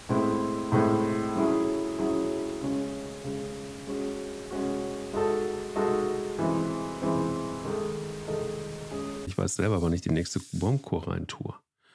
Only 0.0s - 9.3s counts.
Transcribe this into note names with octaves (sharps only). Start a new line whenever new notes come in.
A2 G#3 C4 E4
A2 G#3 C4 E4
F#3 C#4 E4 G#4
F#3 C#4 E4 G#4
C#3 G#3 C#4
C#3 G#3 C#4
G#3 C#4 F#4
G#3 C#4 F#4
G#3 D#4 F#4 A4
G#3 D#4 F#4 A4
E3 G#3 C4
E3 G#3 C4
D#3 G#3 D#4 A4
D#3 G#3 D#4 A4
G#3 C#4 G#4